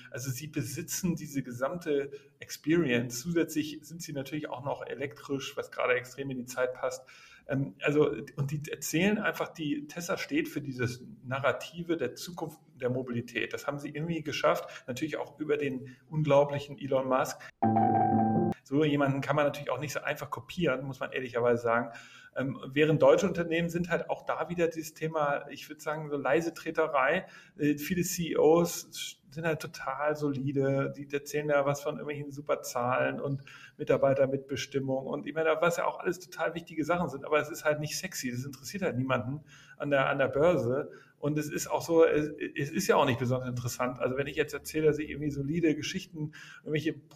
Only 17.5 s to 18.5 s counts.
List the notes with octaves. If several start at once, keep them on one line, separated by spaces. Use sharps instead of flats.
A2 G5
G5
F#5
A2
G5
F#5
A2
G5
F3